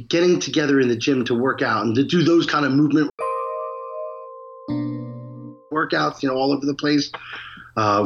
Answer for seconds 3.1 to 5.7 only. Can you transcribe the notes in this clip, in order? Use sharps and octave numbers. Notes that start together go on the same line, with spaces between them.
A#4 C5 D#5 C6 D6
B2 A#3 D4